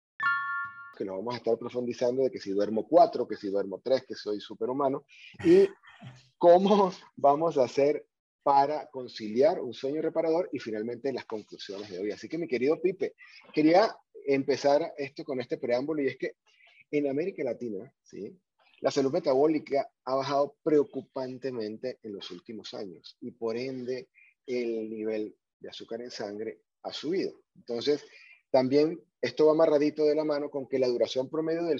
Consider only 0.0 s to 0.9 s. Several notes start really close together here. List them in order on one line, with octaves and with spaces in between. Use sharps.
A6 C#6 F6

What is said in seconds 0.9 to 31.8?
que los vamos a estar profundizando de que si duermo cuatro, que si duermo tres, que soy superhumano, y cómo vamos a hacer para conciliar un sueño reparador y finalmente las conclusiones de hoy. Así que mi querido Pipe, quería empezar esto con este preámbulo y es que en América Latina, ¿sí? la salud metabólica ha bajado preocupantemente en los últimos años y por ende el nivel de azúcar en sangre ha subido. Entonces, también esto va amarradito de la mano con que la duración promedio del